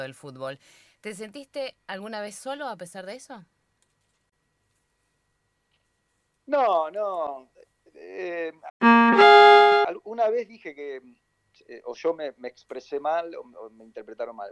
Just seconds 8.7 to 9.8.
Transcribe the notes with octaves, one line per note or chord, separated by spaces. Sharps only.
A#3
G#4 F5